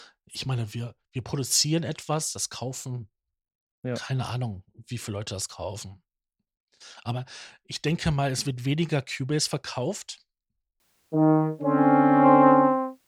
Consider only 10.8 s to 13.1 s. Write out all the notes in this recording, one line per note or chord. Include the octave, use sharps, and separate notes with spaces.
D#3
D3 C4 C#4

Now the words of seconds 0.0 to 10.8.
ich meine, wir, wir produzieren etwas, das kaufen ja. Keine Ahnung, wie viele Leute das kaufen. Aber ich denke mal, es wird weniger Cubase verkauft